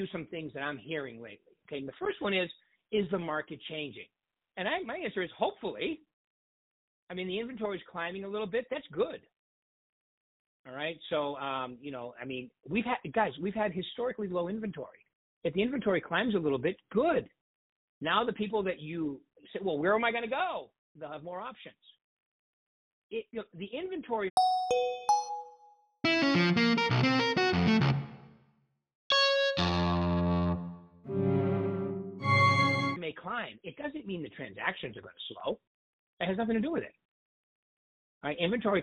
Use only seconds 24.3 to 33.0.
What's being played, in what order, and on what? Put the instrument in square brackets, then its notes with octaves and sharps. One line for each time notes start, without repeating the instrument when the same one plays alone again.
[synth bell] F#5
B4
G#5
[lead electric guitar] E4
C#4
F3
A#3
A#4
B1
C4
A#4
F#4
F2
A3
C#2
[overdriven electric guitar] C#5
F2
[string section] G#2 C#3 F#3 G3
G#2 C3 F3 C#4 C#6 C7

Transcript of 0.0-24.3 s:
you some things that I'm hearing lately. Okay, and the first one is, is the market changing? And I, my answer is hopefully. I mean, the inventory is climbing a little bit. That's good. All right. So, um, you know, I mean, we've had, guys, we've had historically low inventory. If the inventory climbs a little bit, good. Now the people that you say, well, where am I going to go? They'll have more options. It, you know, the inventory